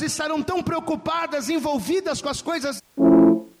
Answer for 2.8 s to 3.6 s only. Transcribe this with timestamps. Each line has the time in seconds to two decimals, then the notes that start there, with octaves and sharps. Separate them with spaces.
2.98 F3 A3 C#4 E4